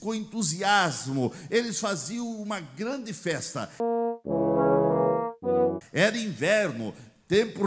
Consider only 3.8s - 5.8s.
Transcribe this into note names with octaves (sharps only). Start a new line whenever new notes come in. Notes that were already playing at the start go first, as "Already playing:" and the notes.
Already playing: A#3
C#2 C#3 E3
C#4
A#3
F#2 E3 B3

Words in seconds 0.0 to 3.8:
com entusiasmo. Eles faziam uma grande festa.